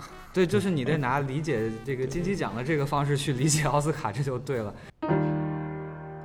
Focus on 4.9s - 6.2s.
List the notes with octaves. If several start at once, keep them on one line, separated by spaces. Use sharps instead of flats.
D#4
D#2 D#3 G3 F4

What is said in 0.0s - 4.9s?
对，就是你得拿理解这个金鸡奖的这个方式去理解奥斯卡，这就对了。